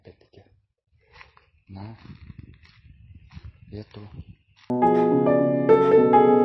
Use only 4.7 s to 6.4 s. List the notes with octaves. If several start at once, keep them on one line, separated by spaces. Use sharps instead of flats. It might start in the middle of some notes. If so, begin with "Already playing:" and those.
Already playing: B2
F3 G#4
C#3
D5
C#3
F#3 A4
A4
B2
G#4
B2